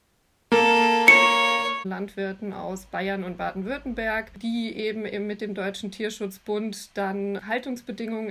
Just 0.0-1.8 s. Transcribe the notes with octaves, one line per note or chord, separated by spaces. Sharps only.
A#3 A4
C#5 C#7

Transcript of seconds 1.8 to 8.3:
Landwirten aus Bayern und Baden-Württemberg, die eben, eben mit dem Deutschen Tierschutzbund dann Haltungsbedingungen